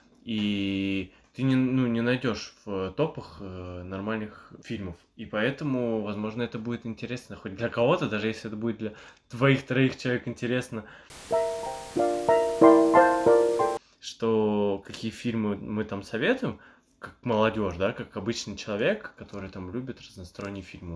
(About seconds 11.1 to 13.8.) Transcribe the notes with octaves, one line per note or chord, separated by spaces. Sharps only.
A#4 E5 A#5
C5 G5 A#5
D4 F4 A#4 D5 F5
A#4 E5 A#5
E4 A#4 D5 G5 C6
C5 F5 A5 C6
F4 A#4 D5
A4 D5 G5 C6